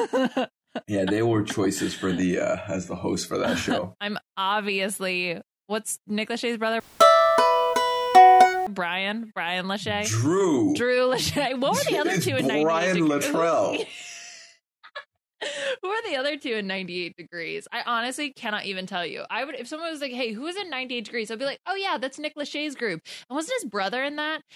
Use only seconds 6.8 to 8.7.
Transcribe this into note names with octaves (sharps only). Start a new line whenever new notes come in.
D5 E5
B4
B4
F#4
F#5